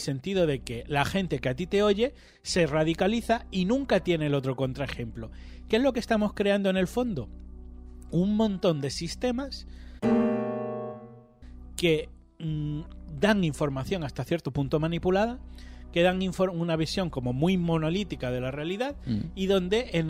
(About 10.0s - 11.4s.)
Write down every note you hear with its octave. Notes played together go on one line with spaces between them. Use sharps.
B2 A3 A#3 G4